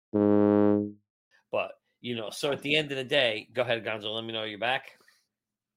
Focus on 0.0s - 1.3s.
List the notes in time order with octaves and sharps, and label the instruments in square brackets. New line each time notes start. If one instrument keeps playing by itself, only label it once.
[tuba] G#2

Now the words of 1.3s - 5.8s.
But you know. So at the end of the day, go ahead, Gonzo. Let me know you're back.